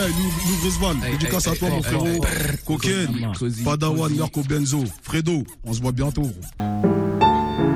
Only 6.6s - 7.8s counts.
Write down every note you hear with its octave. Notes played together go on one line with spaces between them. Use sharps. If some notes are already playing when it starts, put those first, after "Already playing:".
Already playing: G#2
E3 G3
D2 A5
C#3 E3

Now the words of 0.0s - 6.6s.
hey, nous, nous, Rizvan, dédicace à toi mon frérot, Coquette, Padawan, Yarko Benzo, Fredo, on se voit bientôt,